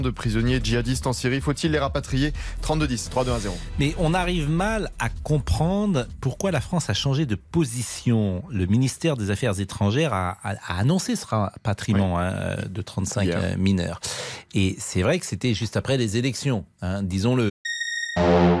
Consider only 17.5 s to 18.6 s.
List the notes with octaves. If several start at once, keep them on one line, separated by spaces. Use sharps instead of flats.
A#6
F2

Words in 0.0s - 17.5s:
de prisonniers djihadistes en Syrie. Faut-il les rapatrier? 3210, 3210. mais on arrive mal à comprendre pourquoi la France a changé de position. Le ministère des Affaires étrangères a, a- a annoncé ce rapatriement hein, de 35 Hier. euh, mineurs. Et c'est vrai que c'était juste après les élections, hein, disons-le.